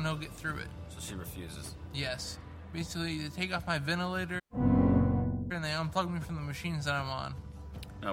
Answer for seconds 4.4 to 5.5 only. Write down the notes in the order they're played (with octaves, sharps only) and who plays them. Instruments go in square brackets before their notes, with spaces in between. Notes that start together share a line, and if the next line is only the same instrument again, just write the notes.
[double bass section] F#1 A#2 B3 C4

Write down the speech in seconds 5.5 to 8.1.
and they unplug me from the machines that I'm on. Now,